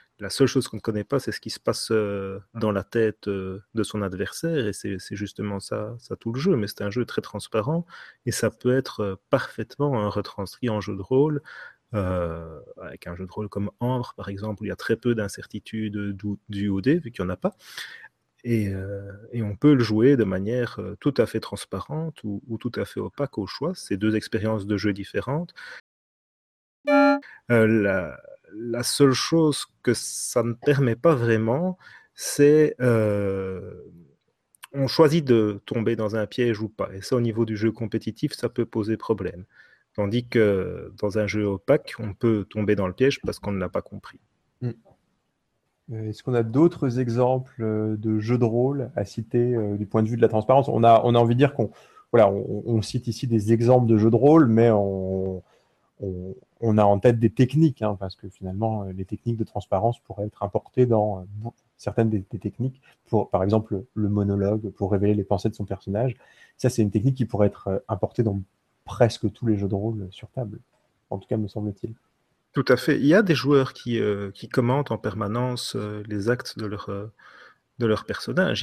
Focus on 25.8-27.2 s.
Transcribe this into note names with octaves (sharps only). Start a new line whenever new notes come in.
C#4 D5